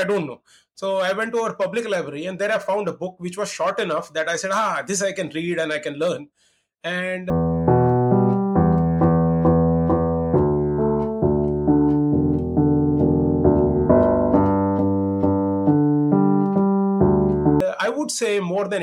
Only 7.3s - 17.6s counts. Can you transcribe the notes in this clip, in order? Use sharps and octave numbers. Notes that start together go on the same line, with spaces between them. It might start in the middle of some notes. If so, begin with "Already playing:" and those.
Already playing: E2
B2
G3
E2
E2
E2
E2
D2
A3
D2
D3
E1
D3
E1
D2
G1
G2
G2
G2
D3
G3
G3
D2
D3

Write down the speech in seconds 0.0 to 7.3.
don't know. So I went to our public library, and there I found a book which was short enough that I said, ah, this I can read and I can learn. And